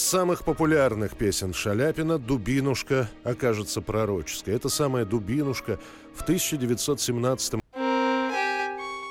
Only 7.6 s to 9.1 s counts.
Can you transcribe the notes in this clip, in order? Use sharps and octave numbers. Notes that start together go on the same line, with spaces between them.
C4 A#4
G4 G#5
C#6